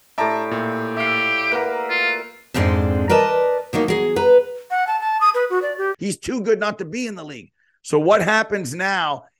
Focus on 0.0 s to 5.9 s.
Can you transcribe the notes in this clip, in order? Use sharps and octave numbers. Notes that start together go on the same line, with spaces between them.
A2 G4 D5 E5 A5 A#5
A#2
G4 E5 F5
A#3 A#4 B4 F#5
F4
F2 G#2 G#3 C4 D4
A#4 B4 D5 D#5 A5
F3 F#3 A#3 D#4
F#3 G#4
B4 A#5
F#5
A5
A5
D#6
B4
F#4
D5
G4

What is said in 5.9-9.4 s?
He's too good not to be in the league. So what happens now?